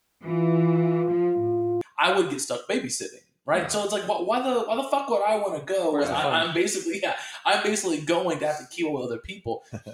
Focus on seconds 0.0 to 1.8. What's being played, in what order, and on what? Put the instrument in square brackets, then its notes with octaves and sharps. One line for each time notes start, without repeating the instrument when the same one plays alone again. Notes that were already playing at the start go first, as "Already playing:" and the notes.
[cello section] E3 [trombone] F4
[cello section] F3
A2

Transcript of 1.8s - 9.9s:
I would get stuck babysitting, right? So it's like, why, the why the fuck would I want to go? When I, I'm basically yeah, I'm basically going to have to with other people.